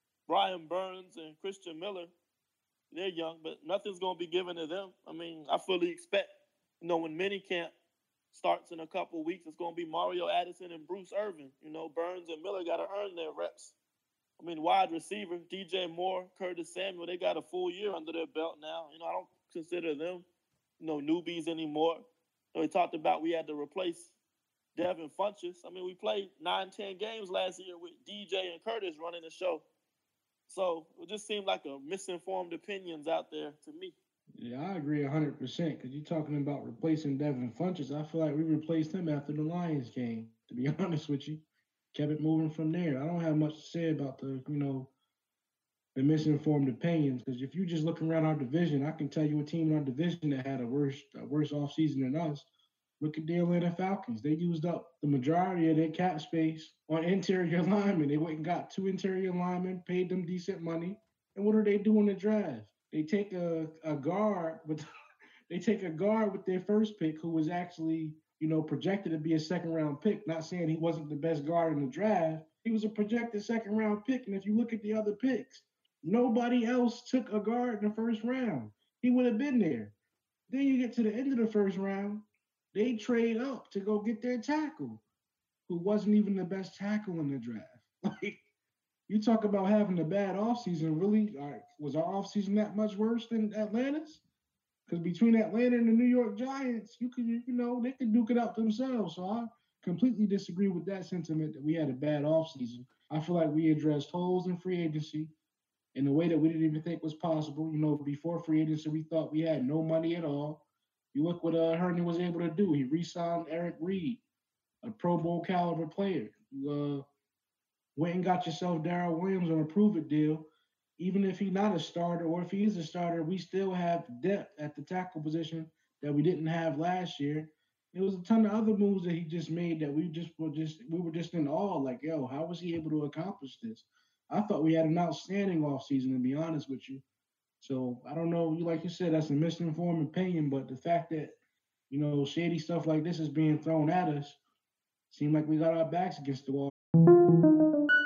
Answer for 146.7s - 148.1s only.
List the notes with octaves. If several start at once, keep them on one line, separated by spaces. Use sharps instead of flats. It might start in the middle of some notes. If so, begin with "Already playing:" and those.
E3
F4
E3
D#4
D#4
D4
F#6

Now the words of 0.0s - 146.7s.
Brian Burns and Christian Miller, they're young, but nothing's going to be given to them. I mean, I fully expect, you know, when minicamp starts in a couple weeks. It's going to be Mario Addison and Bruce Irvin. You know, Burns and Miller got to earn their reps. I mean, wide receiver, DJ Moore, Curtis Samuel, they got a full year under their belt now. You know, I don't consider them, you know, newbies anymore. You know, we talked about we had to replace Devin Funchess. I mean, we played nine, ten games last year with DJ and Curtis running the show. So it just seemed like a misinformed opinions out there to me. Yeah, I agree 100% because you're talking about replacing Devin Funchess. I feel like we replaced him after the Lions game, to be honest with you. Kept it moving from there. I don't have much to say about the, you know, the misinformed opinions because if you just look around our division, I can tell you a team in our division that had a worse a worse offseason than us. Look at the Atlanta Falcons. They used up the majority of their cap space on interior linemen. They went and got two interior linemen, paid them decent money. And what are they doing to draft? They take a, a guard with they take a guard with their first pick who was actually you know projected to be a second round pick. Not saying he wasn't the best guard in the draft. He was a projected second round pick. And if you look at the other picks nobody else took a guard in the first round. He would have been there. Then you get to the end of the first round. They trade up to go get their tackle who wasn't even the best tackle in the draft. Like you talk about having a bad offseason. Really, uh, was our offseason that much worse than Atlanta's? Because between Atlanta and the New York Giants, you could, you know, they could duke it out themselves. So I completely disagree with that sentiment that we had a bad offseason. I feel like we addressed holes in free agency in a way that we didn't even think was possible. You know, before free agency, we thought we had no money at all. You look what uh, Hurney was able to do. He re-signed Eric Reid, a Pro Bowl caliber player. Uh, went and got yourself Daryl Williams on a prove-it deal. Even if he's not a starter, or if he is a starter, we still have depth at the tackle position that we didn't have last year. There was a ton of other moves that he just made that we just were just we were just in awe. Like, yo, how was he able to accomplish this? I thought we had an outstanding offseason, to be honest with you. So I don't know. You like you said, that's a misinformed opinion, but the fact that you know shady stuff like this is being thrown at us, seem like we got our backs against the wall.